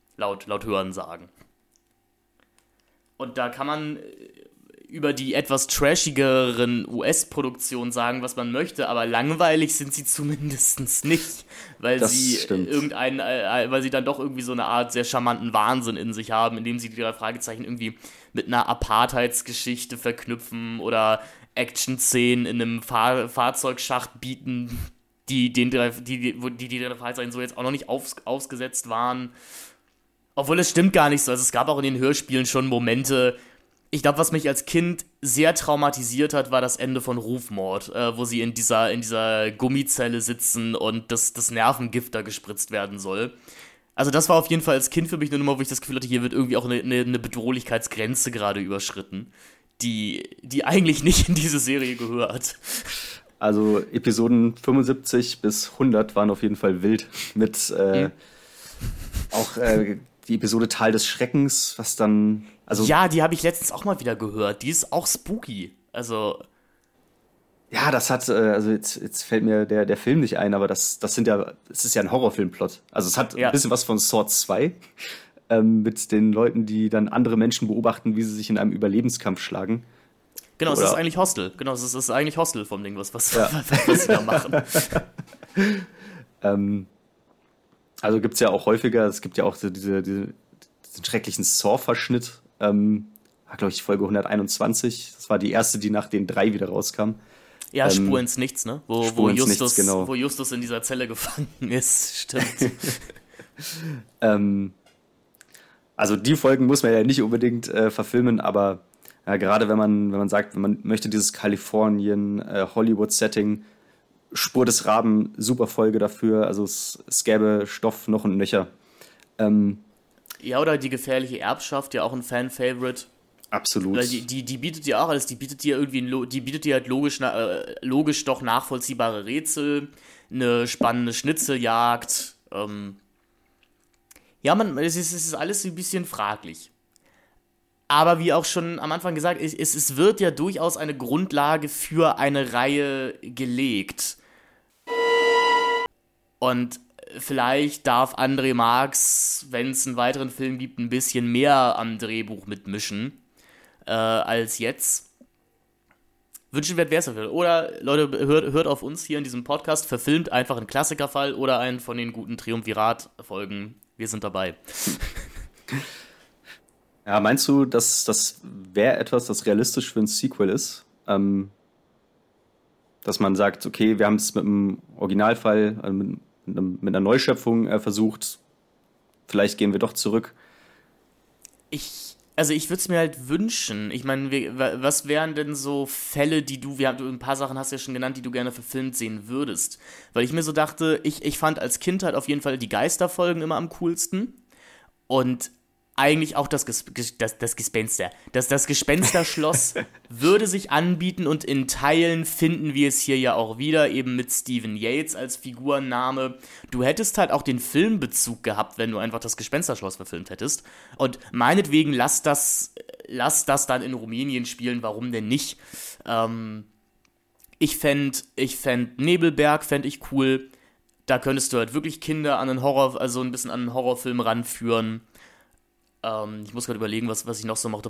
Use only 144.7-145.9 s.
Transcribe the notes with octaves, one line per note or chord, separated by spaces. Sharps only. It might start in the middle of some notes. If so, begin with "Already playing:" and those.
A#4 B5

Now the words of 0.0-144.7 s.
laut, laut Hörensagen. Und da kann man äh, über die etwas trashigeren US-Produktionen sagen, was man möchte, aber langweilig sind sie zumindest nicht, weil das sie stimmt. irgendeinen, äh, äh, weil sie dann doch irgendwie so eine Art sehr charmanten Wahnsinn in sich haben, indem sie die drei Fragezeichen irgendwie mit einer Apartheidsgeschichte verknüpfen oder Action-Szenen in einem Fahr Fahrzeugschacht bieten, die den die, die, die, der Fahrzeugen so jetzt auch noch nicht auf, ausgesetzt waren. Obwohl es stimmt gar nicht so. Also es gab auch in den Hörspielen schon Momente. Ich glaube, was mich als Kind sehr traumatisiert hat, war das Ende von Rufmord, äh, wo sie in dieser, in dieser Gummizelle sitzen und das, das Nervengift da gespritzt werden soll. Also das war auf jeden Fall als Kind für mich eine Nummer, wo ich das Gefühl hatte, hier wird irgendwie auch eine, eine Bedrohlichkeitsgrenze gerade überschritten die, die eigentlich nicht in diese Serie gehört. Also Episoden 75 bis 100 waren auf jeden Fall wild mit äh, mhm. auch äh, die Episode Teil des Schreckens, was dann also ja, die habe ich letztens auch mal wieder gehört. Die ist auch spooky. Also ja, das hat, äh, also jetzt, jetzt fällt mir der, der Film nicht ein, aber das, das sind ja, es ist ja ein Horrorfilmplot. Also es hat ja. ein bisschen was von Sword 2 ähm, mit den Leuten, die dann andere Menschen beobachten, wie sie sich in einem Überlebenskampf schlagen. Genau, Oder? es ist eigentlich Hostel. Genau, es ist, es ist eigentlich Hostel vom Ding, was, was, ja. was sie da machen. ähm, also gibt es ja auch häufiger, es gibt ja auch diese, diese, diesen schrecklichen Saw-Verschnitt. Ähm, glaube ich, Folge 121. Das war die erste, die nach den drei wieder rauskam. Ja, ähm, Spur ins Nichts, ne? Wo, wo, Justus, Nichts, genau. wo Justus in dieser Zelle gefangen ist, stimmt. ähm, also die Folgen muss man ja nicht unbedingt äh, verfilmen, aber ja, gerade wenn man, wenn man sagt, man möchte dieses Kalifornien, äh, Spur des Raben, super Folge dafür. Also es, es gäbe Stoff noch und nöcher. Ähm, ja, oder die gefährliche Erbschaft, ja auch ein Fan-Favorite. Absolut. Die, die, die bietet dir auch alles. Die bietet dir irgendwie, ein, die bietet dir halt logisch, äh, logisch doch nachvollziehbare Rätsel, eine spannende Schnitzeljagd. Ähm ja, man, es ist, es ist alles ein bisschen fraglich. Aber wie auch schon am Anfang gesagt, es, es wird ja durchaus eine Grundlage für eine Reihe gelegt.